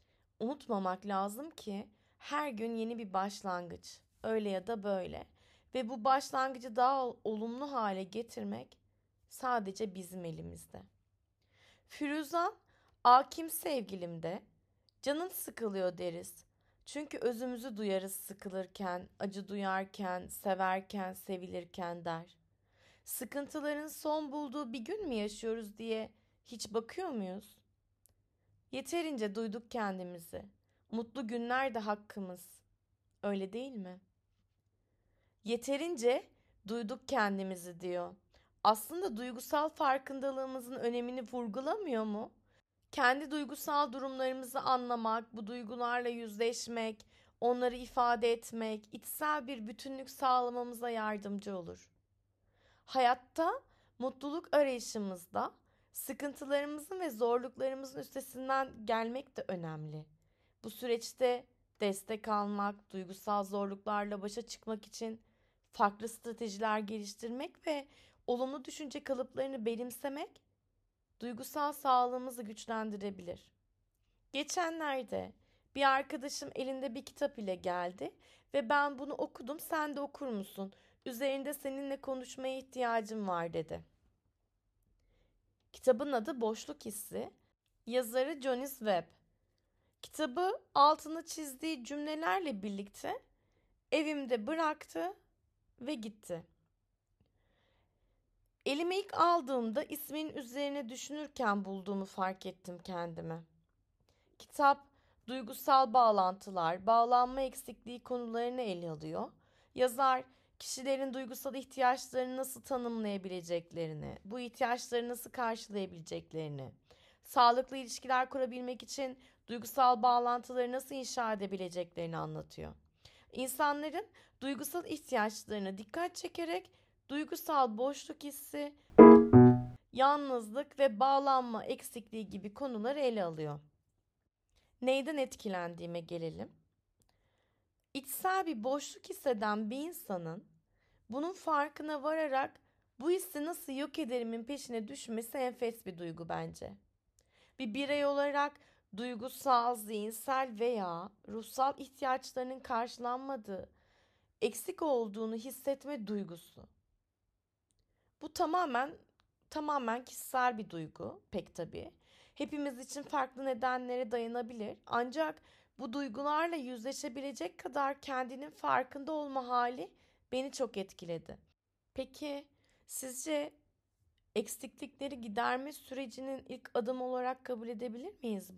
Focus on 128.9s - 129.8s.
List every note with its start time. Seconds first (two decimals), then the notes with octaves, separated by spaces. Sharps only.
128.98 A#3 E4 G#4
129.33 B2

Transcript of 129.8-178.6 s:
yalnızlık ve bağlanma eksikliği gibi konuları ele alıyor. Neyden etkilendiğime gelelim. İçsel bir boşluk hisseden bir insanın bunun farkına vararak bu hissi nasıl yok ederimin peşine düşmesi enfes bir duygu bence. Bir birey olarak duygusal, zihinsel veya ruhsal ihtiyaçlarının karşılanmadığı, eksik olduğunu hissetme duygusu. Bu tamamen tamamen kişisel bir duygu pek tabii. Hepimiz için farklı nedenlere dayanabilir. Ancak bu duygularla yüzleşebilecek kadar kendinin farkında olma hali beni çok etkiledi. Peki sizce eksiklikleri giderme sürecinin ilk adım olarak kabul edebilir miyiz